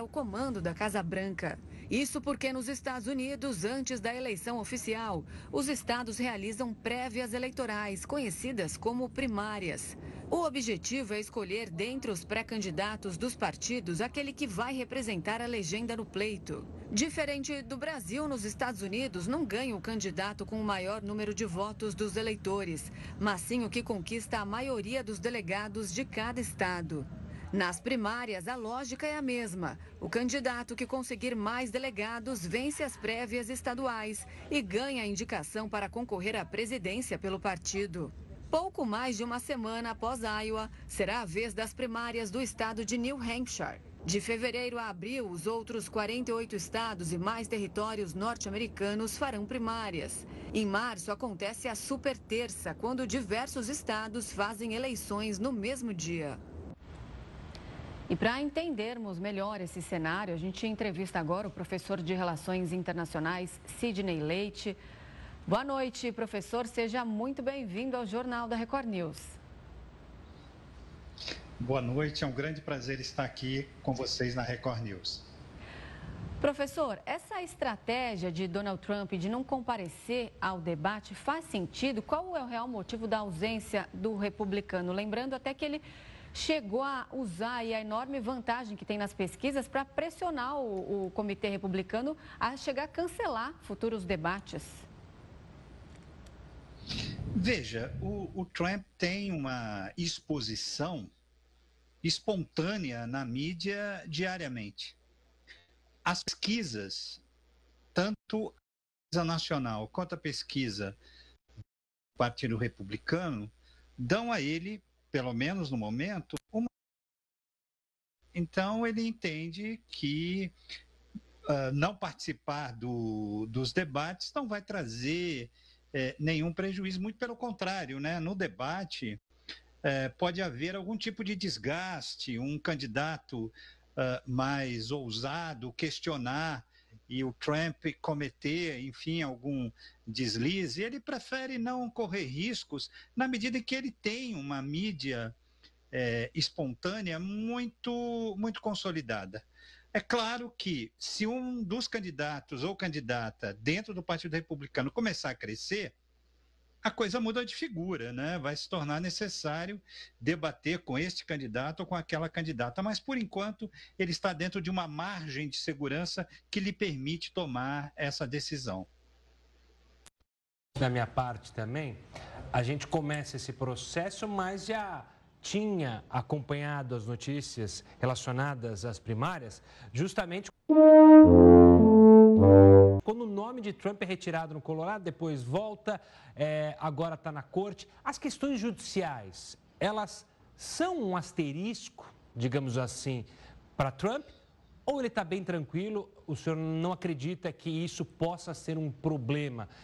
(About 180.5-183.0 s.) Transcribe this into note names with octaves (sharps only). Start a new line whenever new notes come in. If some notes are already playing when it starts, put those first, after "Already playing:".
D#4
F2
A3
G2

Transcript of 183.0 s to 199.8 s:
quando o nome de Trump é retirado no Colorado, depois volta, é, agora está na corte. As questões judiciais, elas são um asterisco, digamos assim, para Trump? Ou ele está bem tranquilo? O senhor não acredita que isso possa ser um problema